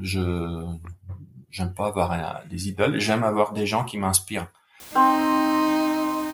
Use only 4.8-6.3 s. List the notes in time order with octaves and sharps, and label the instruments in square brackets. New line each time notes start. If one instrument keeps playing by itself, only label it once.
[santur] C4 [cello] D#4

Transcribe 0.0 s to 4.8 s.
Je J'aime pas avoir des idoles. J'aime avoir des gens qui m'inspirent.